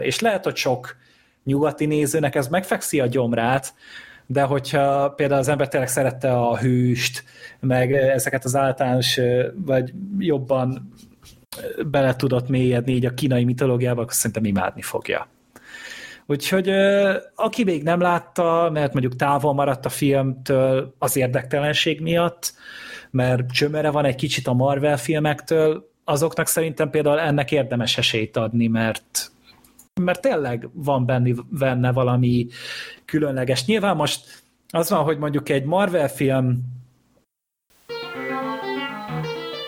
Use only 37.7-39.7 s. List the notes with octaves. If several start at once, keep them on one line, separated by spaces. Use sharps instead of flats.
A#4
F4
C3
C4
A3
G4
C#4
G#3
D#2
A#4
E4
D5